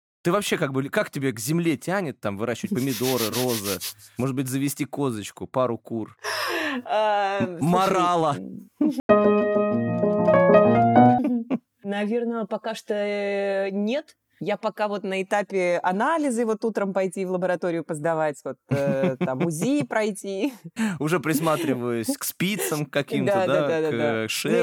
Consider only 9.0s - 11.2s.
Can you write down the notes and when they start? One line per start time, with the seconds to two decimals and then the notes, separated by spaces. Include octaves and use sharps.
9.09 G#3 D#5
9.24 G#3
9.41 G#3
9.55 G#3
9.71 A#2
9.88 F3
10.03 G#3
10.18 F3
10.28 D#5
10.33 F3 C#5
10.49 G#3
10.54 D#5
10.65 A#2
10.75 F5
10.80 A#2
10.96 B2 F#5